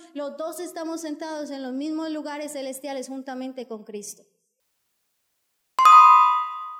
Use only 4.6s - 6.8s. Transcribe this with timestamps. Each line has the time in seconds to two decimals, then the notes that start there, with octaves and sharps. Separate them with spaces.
5.79 C6
5.85 D#6
5.92 B5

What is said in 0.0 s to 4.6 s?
Los dos estamos sentados en los mismos lugares celestiales juntamente con Cristo.